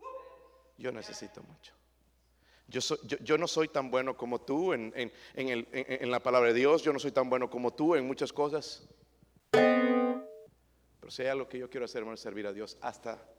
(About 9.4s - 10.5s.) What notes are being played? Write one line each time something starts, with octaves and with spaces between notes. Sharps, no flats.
B3 C4 A4 D#5